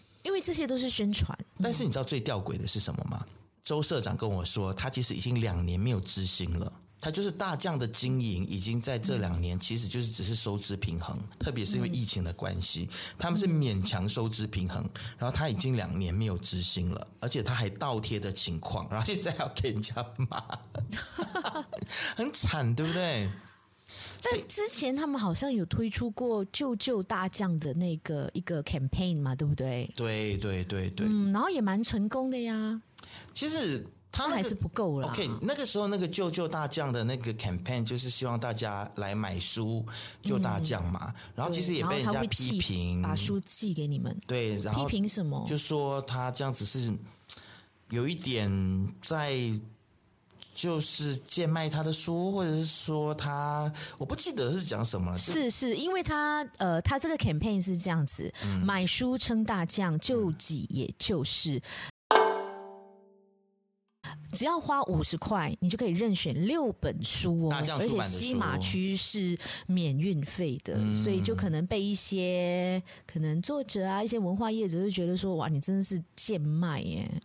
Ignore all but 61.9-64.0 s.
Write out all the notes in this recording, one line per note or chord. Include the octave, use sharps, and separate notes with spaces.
G3 A3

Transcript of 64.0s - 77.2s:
只要花五十块，你就可以任选六本书哦。而且西马区是免运费的、嗯，所以就可能被一些可能作者啊，一些文化业者就觉得说，哇，你真的是贱卖耶。